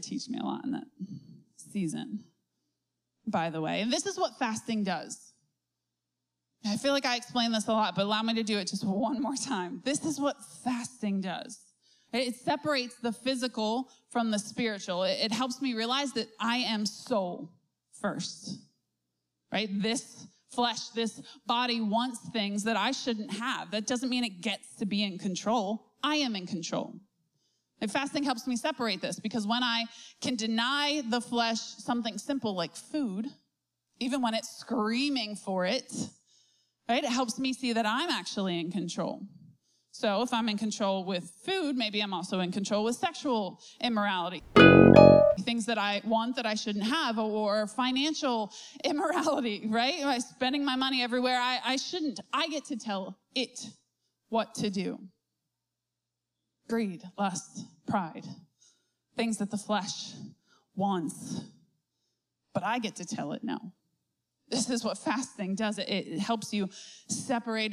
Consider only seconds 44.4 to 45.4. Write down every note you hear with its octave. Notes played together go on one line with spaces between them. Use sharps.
F#1 A#3 E4 G#4 B4
D5 D#5 G#5